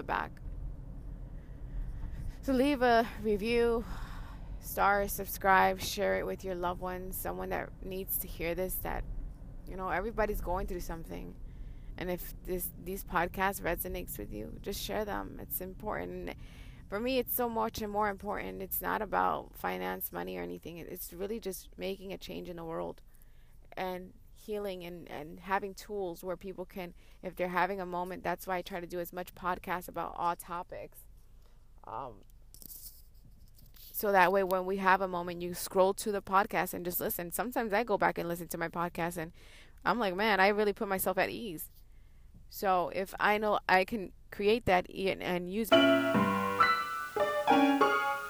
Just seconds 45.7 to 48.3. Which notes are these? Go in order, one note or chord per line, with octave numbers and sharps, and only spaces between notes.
A#2 C#4 E5 F6 D7 F#7
G2 C6
D6 E6 F#6 B6
G#4 D5
C#4 D4 A#4 G5 G#5
G#4 C#5 C#6 D#6 F6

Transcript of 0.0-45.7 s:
back. So leave a review, star, subscribe, share it with your loved ones, someone that needs to hear this that you know, everybody's going through something. And if this these podcasts resonates with you, just share them. It's important. For me, it's so much and more important. It's not about finance, money, or anything. It's really just making a change in the world and healing and, and having tools where people can, if they're having a moment, that's why I try to do as much podcast about all topics. Um, so that way when we have a moment you scroll to the podcast and just listen sometimes i go back and listen to my podcast and i'm like man i really put myself at ease so if i know i can create that and use